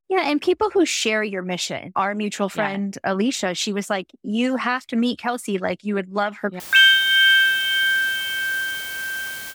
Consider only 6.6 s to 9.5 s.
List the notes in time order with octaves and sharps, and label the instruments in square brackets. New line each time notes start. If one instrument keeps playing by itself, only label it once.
[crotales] G6 C#7 E7 G7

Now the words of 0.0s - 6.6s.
Yeah. And people who share your mission. Our mutual friend, Alicia, she was like, you have to meet Kelsey. Like you would love her Yeah.